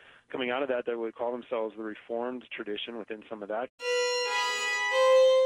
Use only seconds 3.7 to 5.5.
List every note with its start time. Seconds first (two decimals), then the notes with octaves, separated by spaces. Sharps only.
3.82 B4 F6
4.28 G#4 B5
4.92 C5